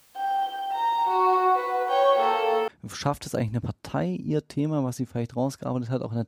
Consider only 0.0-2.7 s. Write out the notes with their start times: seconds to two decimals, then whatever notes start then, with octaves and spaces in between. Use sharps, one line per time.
0.16 G5
0.72 A#5
1.08 F#4
1.56 B4
1.89 C#5 G5
2.19 A#3 A4